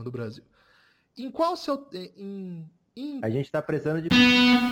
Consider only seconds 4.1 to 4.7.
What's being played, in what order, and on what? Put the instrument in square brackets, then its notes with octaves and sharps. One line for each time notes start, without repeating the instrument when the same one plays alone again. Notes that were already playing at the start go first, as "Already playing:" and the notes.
[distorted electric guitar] B3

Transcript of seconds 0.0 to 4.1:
do Brasil. Em qual seu... Em, em... A gente está precisando de